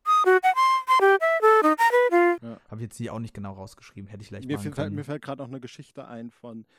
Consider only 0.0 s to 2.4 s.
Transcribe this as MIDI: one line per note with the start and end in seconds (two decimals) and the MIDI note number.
0.07 0.23 87
0.26 0.37 66
0.43 0.53 78
0.55 0.76 84
0.88 0.99 84
1.01 1.16 67
1.21 1.40 76
1.42 1.61 69
1.63 1.73 63
1.78 1.91 82
1.92 2.07 71
2.11 2.31 65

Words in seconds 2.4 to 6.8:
Ja. Habe ich jetzt hier auch nicht genau rausgeschrieben, hätte ich vielleicht Mir, machen fällt- können. mir fällt gerade noch eine Geschichte ein von